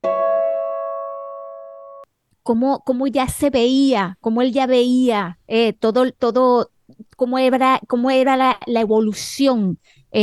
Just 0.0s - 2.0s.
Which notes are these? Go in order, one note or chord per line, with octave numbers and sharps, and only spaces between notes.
C#5 E5